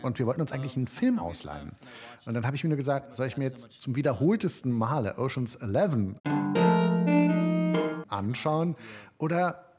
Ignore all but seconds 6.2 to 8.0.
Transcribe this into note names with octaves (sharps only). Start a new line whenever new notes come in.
G2 D3
F3 G#3 A3 A#4
D4
D#4
E3 A#4 C6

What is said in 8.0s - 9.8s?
anschauen oder